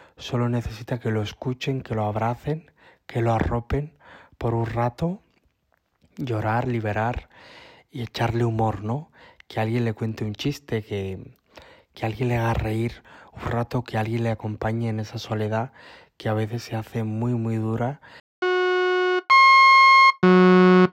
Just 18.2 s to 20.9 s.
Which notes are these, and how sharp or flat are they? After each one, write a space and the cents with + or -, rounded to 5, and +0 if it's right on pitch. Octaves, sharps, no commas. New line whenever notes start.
F#4 -25
C6 +45
F#3 -20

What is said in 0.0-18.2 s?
solo necesita que lo escuchen, que lo abracen, que lo arropen por un rato, llorar, liberar y echarle humor, ¿no? Que alguien le cuente un chiste, que, que alguien le haga reír un rato, que alguien le acompañe en esa soledad que a veces se hace muy, muy dura